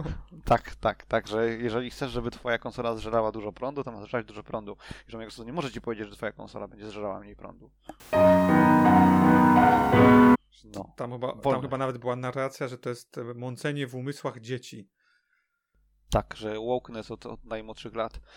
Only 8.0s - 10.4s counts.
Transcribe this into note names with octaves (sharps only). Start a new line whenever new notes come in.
F#2 D#5
D#3 B3
F#2 F#5
D#3 B3
C#2 F#5
B2 G#3 B3 B4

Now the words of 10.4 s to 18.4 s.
No. Tam chyba, tam chyba nawet była narracja, że to jest e, mącenie w umysłach dzieci. Tak, że wokeness od, od najmłodszych lat.